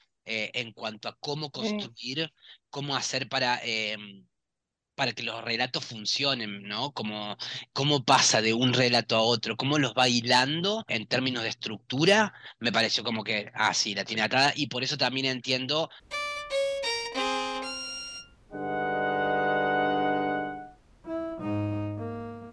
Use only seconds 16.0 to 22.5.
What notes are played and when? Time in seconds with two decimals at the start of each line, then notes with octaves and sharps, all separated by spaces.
16.11 D5
16.50 C#5
16.83 A#4 A#5
17.14 C4 G#4
17.63 F6
18.52 G2 D3 G#3 D#4 F#5
21.06 E4
21.41 G#2 D#4
21.98 A#3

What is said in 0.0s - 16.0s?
eh, en cuanto a cómo construir, cómo hacer para, em, para que los relatos funcionen, ¿no? Como, cómo pasa de un relato a otro, cómo los va hilando en términos de estructura, me pareció como que, ah, sí, la tiene atada, y por eso también entiendo